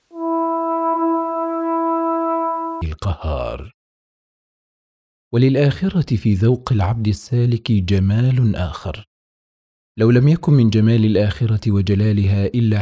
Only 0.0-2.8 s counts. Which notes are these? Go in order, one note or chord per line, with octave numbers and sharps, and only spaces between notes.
E4
E4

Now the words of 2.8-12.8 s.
القهار. وللآخرة في ذوق العبد السالك جمال آخر. لو لم يكن من جمال الآخرة وجلالها إلا